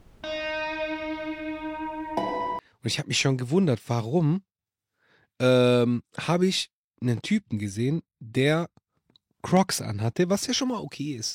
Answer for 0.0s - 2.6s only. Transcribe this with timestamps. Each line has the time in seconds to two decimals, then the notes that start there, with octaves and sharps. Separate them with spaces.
0.24 D#4
2.17 B5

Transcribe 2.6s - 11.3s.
und ich habe mich schon gewundert, warum, ähm, habe ich einen Typen gesehen, der Crocs anhatte, was ja schon mal okay ist.